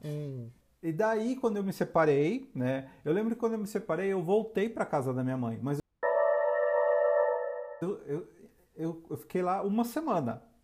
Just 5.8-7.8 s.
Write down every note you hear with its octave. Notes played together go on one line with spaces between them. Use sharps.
B4 C#5 D5 E5 A5 A#5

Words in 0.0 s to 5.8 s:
Hum. E daí, quando eu me separei, né? Eu lembro que quando eu me separei, eu voltei para casa da minha mãe, mas